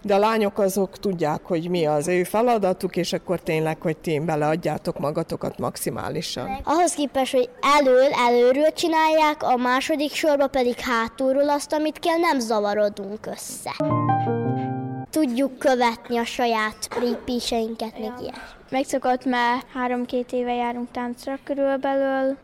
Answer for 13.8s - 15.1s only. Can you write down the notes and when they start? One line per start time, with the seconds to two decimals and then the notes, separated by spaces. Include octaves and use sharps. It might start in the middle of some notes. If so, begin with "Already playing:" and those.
Already playing: D#3 D4 D#5
13.89 A#2 C6
14.08 A#2 G5
14.27 A#3
14.45 C3